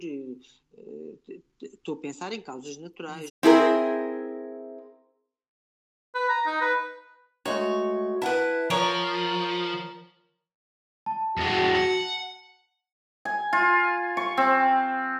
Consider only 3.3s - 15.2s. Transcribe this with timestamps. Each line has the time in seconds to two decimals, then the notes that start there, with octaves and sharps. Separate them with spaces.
3.43 C4 E4 G#4 A#4
6.15 B4
6.29 A#5
6.46 D#4
6.61 B4
7.46 G#3 A3 F#4 C#5
8.22 E4 B4 F#5 A5
8.70 F3 A#4 C#5
11.06 A5
11.38 F2 G#3 F#4
11.75 F#5
13.25 G#5
13.53 F4
14.17 C#6
14.37 C4